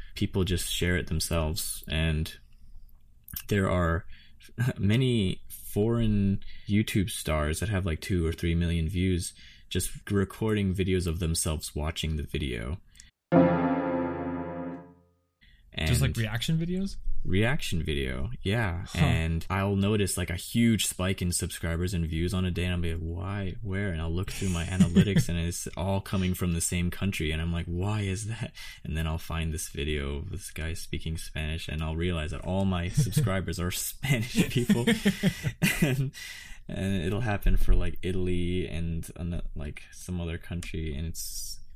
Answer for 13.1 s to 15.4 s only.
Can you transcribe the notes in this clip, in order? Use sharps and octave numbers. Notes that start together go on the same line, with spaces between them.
F2 C#3 E3 F3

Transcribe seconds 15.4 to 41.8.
And just like reaction videos? Reaction video, yeah. Huh. And I'll notice like a huge spike in subscribers and views on a day, and I'll be like, why, where? And I'll look through my analytics, and it's all coming from the same country. And I'm like, why is that? And then I'll find this video of this guy speaking Spanish, and I'll realize that all my subscribers are Spanish people. and, and it'll happen for like Italy and like some other country, and it's